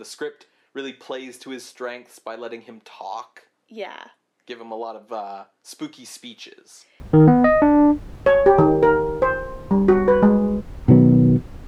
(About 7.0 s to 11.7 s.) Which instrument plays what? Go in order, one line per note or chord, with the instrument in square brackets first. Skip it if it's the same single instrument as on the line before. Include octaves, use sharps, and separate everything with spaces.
[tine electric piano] D#3
B3
D#5
D4
[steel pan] C#5
G4
D#3
A#4
C5
G3
F#4
B4
G#3
[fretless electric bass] B2 D#3 F#3 B3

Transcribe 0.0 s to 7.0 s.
The script really plays to his strengths by letting him talk. Yeah. Give him a lot of uh, spooky speeches.